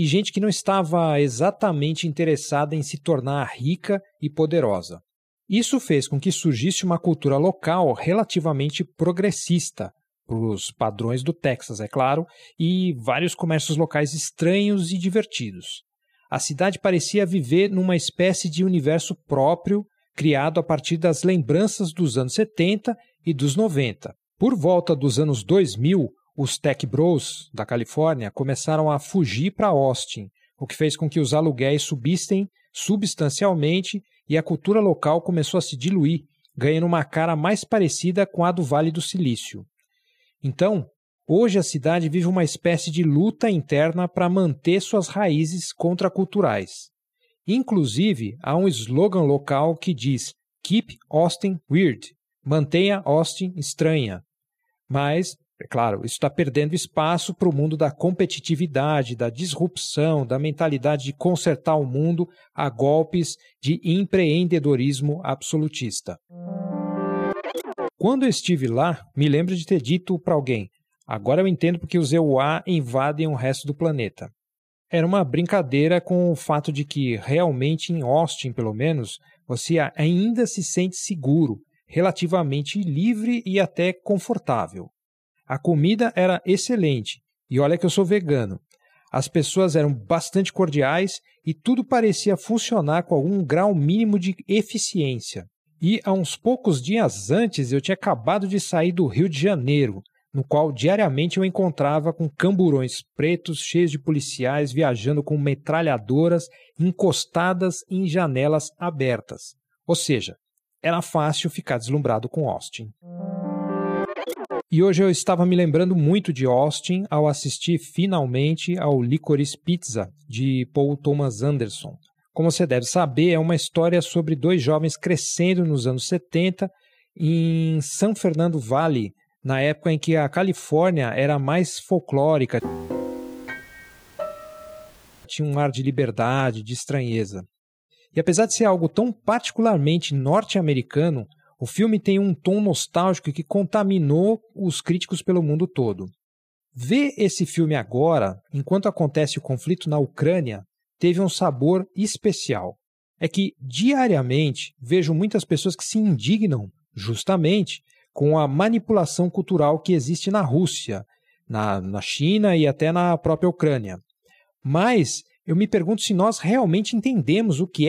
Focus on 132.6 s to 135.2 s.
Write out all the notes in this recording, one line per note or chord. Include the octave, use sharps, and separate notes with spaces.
E2 G4
C4 D#4 F4 B4 C5
G6 A#6 C#7
D5 D#5 E6